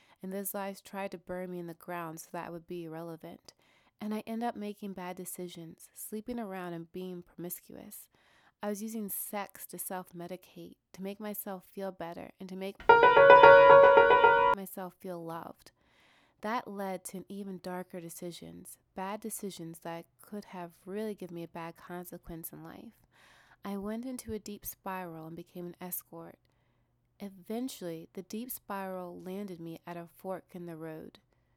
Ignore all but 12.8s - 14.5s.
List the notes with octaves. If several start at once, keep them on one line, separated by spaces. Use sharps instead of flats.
A#4
B4
A#4 C#5
B4
A#4 C#5
A#4 C#5
B4
A#4
B4
A#4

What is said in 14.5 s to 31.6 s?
myself feel loved. That led to even darker decisions, bad decisions that could have really given me a bad consequence in life. I went into a deep spiral and became an escort. Eventually, the deep spiral landed me at a fork in the road.